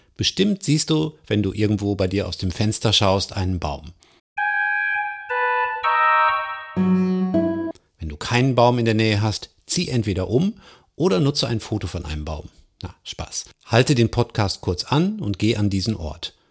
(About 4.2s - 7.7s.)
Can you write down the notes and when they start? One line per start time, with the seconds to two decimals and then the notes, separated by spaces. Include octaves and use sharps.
4.37 G5 G#5
5.30 B4 A5
5.84 D#5 G5 A#5 C#6 E6
6.76 F#3
7.34 E4